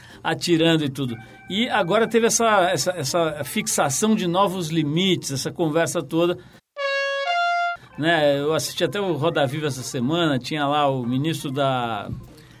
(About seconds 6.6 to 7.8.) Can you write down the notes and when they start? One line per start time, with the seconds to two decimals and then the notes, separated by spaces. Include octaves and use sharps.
6.78 C#5
7.26 F5